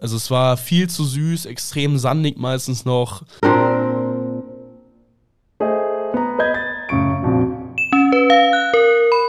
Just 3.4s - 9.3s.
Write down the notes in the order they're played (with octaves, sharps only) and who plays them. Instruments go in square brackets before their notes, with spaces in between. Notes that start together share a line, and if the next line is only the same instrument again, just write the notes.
[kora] A#2 C4 D4 A#4
[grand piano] A3 G#4 C5 D#5
B3 A#5
B4 D#5 G6 G#6
A6
F#2 A2 C#3 C#6 D7
A#1 F2 F#4
[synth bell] E7
C#4
B4
F5
F#6
A#4
B5